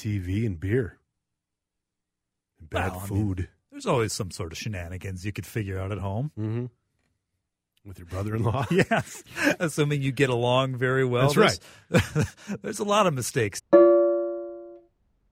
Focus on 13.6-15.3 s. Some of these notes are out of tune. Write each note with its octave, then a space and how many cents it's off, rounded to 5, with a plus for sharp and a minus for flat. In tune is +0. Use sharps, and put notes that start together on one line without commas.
F4 -15 D5 -40